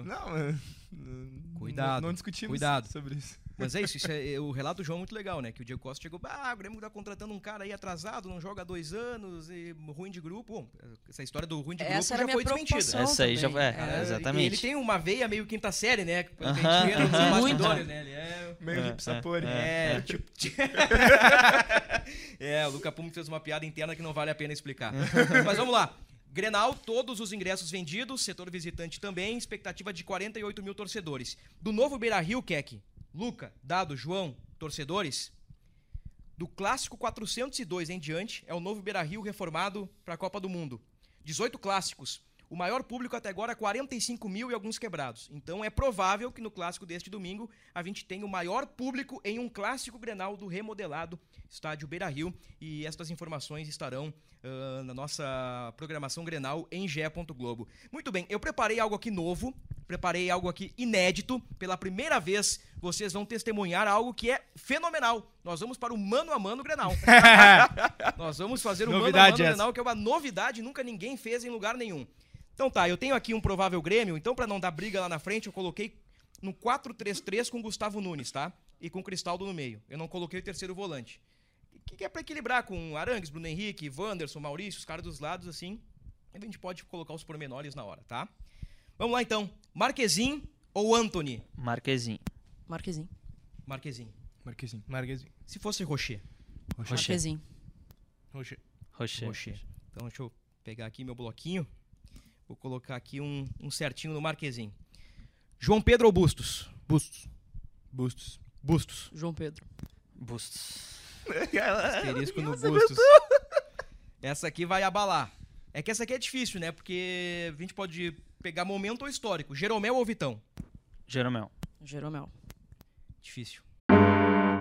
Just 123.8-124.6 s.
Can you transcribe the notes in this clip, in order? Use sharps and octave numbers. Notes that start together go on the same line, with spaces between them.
G2 G#3